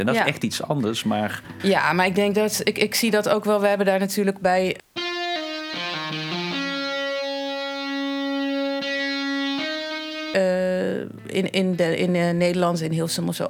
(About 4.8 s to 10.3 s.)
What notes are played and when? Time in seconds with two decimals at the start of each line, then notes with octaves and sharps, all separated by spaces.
4.97 F4
5.36 D#4
5.74 F3
5.93 D#3
6.12 D#3
6.31 F3
6.51 C#4
8.82 C#4
9.59 D#4